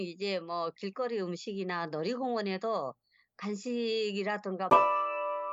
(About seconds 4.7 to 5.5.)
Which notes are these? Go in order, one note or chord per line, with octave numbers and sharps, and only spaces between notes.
D5 B5 E6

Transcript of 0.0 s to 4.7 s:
이제 뭐 길거리 음식이나 놀이공원에도 간식이라든가